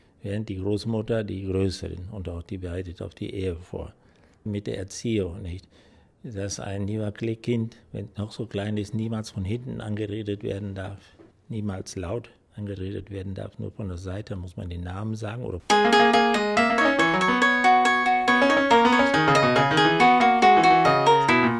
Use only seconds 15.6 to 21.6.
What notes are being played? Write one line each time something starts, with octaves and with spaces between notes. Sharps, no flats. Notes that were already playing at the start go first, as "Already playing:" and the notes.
G#3 G#4
A#3
G#4
A#3
A#3 G#4
G#3 D#5
A#3 E5
A#3
D#4 C#5
C#4
E3 C#5
F#3
C#5
B3
C#5
F#4
C#5
F#4
B3 C#5
C#4
D#4 C#5
C#4
A#3 A#4
B3
C#5
C#4
D#3 G#4
C#3
D#5
B2
C#3 G#4
D#3
G#4
E3
B3 F#4
A#3 F#4
G#3 F#4
E3
F#4
E3
C#3 D#5
A#4
B2 E4
A#2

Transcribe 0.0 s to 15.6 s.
während die Großmutter die Größeren und auch die bereitet auf die Ehe vor. Mit der Erziehung nicht. Dass ein Niederklick-Kind, wenn noch so klein ist, niemals von hinten angeredet werden darf, niemals laut angeredet werden darf, nur von der Seite muss man den Namen sagen oder